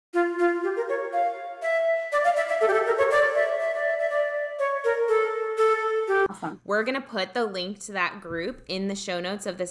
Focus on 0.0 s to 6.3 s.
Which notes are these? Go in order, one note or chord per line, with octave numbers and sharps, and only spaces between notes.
F4
F4
G4
A#4
C#5
F5
E5
D5
F5
E5
E5
A4
G4
A4
A#4
C#5
D5
E5
E5
D5
E5
E5
D5
C#5
A#4
A4
A4
G4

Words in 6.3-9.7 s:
awesome. We're going to put the link to that group in the show notes of this